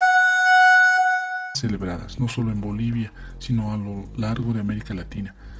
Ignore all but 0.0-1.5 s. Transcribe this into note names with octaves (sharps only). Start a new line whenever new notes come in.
F#5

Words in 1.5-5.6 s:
celebradas, no solo en Bolivia, sino a lo largo de América Latina.